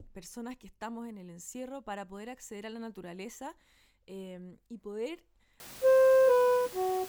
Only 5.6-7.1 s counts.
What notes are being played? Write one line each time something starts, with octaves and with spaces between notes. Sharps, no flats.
C5
B4
F#4